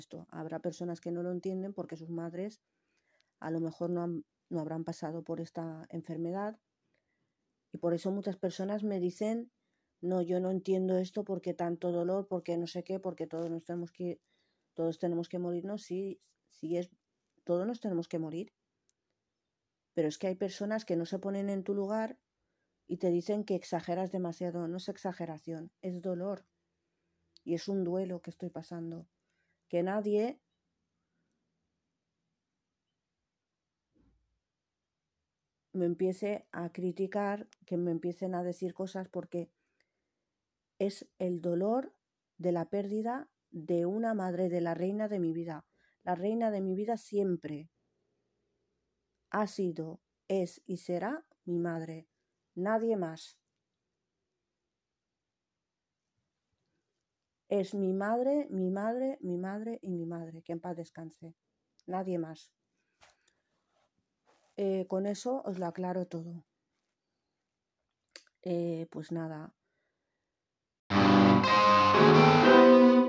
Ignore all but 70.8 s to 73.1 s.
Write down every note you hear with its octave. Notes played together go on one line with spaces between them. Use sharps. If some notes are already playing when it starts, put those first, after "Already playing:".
G2 B2
C5 D#5
D#2 D3 A3 F#4 G#4
B3 A4 G5
B3 E4 G4 C5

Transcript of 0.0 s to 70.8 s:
esto. Habrá personas que no lo entienden porque sus madres a lo mejor no han no habrán pasado por esta enfermedad. Y por eso muchas personas me dicen, no, yo no entiendo esto porque tanto dolor, porque no sé qué, porque todos nos tenemos que, todos tenemos que morirnos, sí, sí es, todos nos tenemos que morir. Pero es que hay personas que no se ponen en tu lugar y te dicen que exageras demasiado. No es exageración, es dolor. Y es un duelo que estoy pasando. Que nadie me empiece a criticar, que me empiecen a decir cosas porque es el dolor de la pérdida de una madre, de la reina de mi vida. La reina de mi vida siempre ha sido, es y será mi madre, nadie más. Es mi madre, mi madre, mi madre y mi madre, que en paz descanse. Nadie más. Eh, con eso os lo aclaro todo. Eh, pues nada,